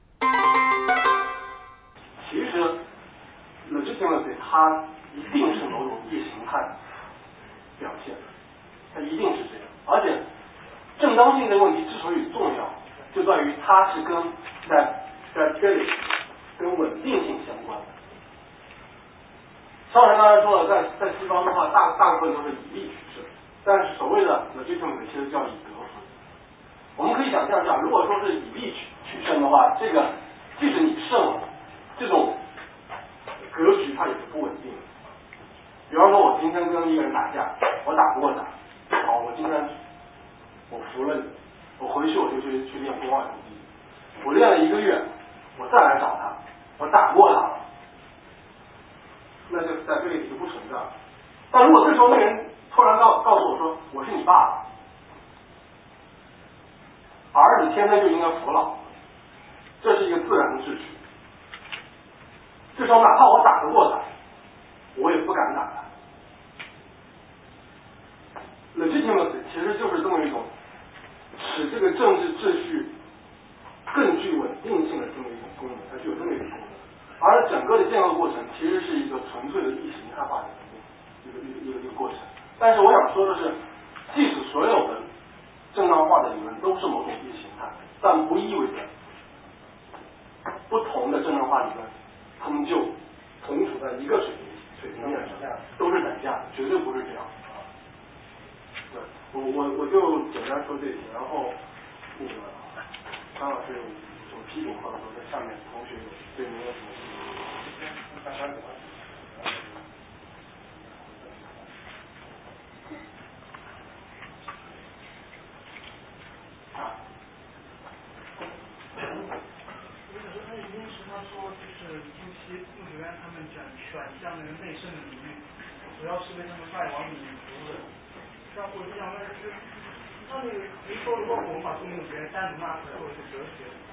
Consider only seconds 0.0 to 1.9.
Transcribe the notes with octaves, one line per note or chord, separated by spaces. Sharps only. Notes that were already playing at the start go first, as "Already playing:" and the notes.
C4 C6
B5
G4
C6
C4 C6
G4
C4 F#5
E5
G4 C5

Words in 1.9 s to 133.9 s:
其实 legitimacy 它一定是某种意识形态 表现，它一定是这样，而且正当性的问题之所以重要。就在于它是跟在在这里跟稳定性相关的。上才刚才说了，在在西方的话，大大部分都是以利取胜，但是所谓的 legitimacy 其实叫以德服。我们可以想象一下，如果说是以利取取胜的话，这个即使你胜了，这种格局它也是不稳定的。比方说，我今天跟一个人打架，我打不过他，好，我今天我服了你。我回去我就去去练肱二头肌，我练了一个月，我再来找他，我打过他了，那就在这里就不存在了。但如果这时候那人突然告告诉我说我是你爸爸，儿子天生就应该服老，这是一个自然的秩序。这时候哪怕我打得过他，我也不敢打他。legitimacy 其实就是这么一种。使这个政治秩序更具稳定性的这么一种功能，它具有这么一个功能。而整个的建构过程其实是一个纯粹的意识形态化的一个一个一个一个过程。但是我想说的是，即使所有的正当化的理论都是某种意识形态，但不意味着不同的正当化理论，他们就同处在一个水平水平面上，都是等价的，绝对不是这样。我我我就简单说这些，然后那个张老师有什么批评，或者说在下面同学有对您有什么大家给他啊。因为他因为他说就是近期陆学员他们讲选项那个内生的领域，主要是为他们外王里面服务的。那我就想问，就是那你您说，如果我们把中学单独拿出来做一个哲学，